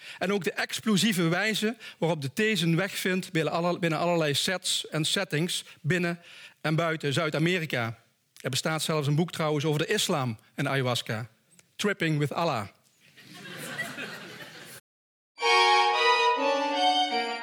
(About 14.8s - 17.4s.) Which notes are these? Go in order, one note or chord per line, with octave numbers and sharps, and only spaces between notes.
F#4 A#4 G#5 C#6 G6 D7
A#4 B4 D#5 B5 D#6
C#4 D4 A5
F#5 G6
A#3 D7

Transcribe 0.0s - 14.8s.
En ook de explosieve wijze waarop de thee zijn weg vindt binnen allerlei sets en settings binnen en buiten Zuid-Amerika. Er bestaat zelfs een boek trouwens over de islam en ayahuasca. Tripping with Allah.